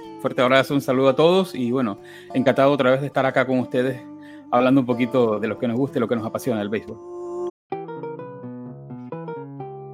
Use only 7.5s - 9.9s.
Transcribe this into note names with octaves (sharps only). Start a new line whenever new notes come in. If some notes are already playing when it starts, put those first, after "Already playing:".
E3 G4
A#4
C#3
A#4
B1 B4
B2
C#2
B2
E3 B4
A#4
C#3
C#2 G4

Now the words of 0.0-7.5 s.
Fuerte abrazo, un saludo a todos y bueno, encantado otra vez de estar acá con ustedes hablando un poquito de lo que nos gusta y lo que nos apasiona el béisbol.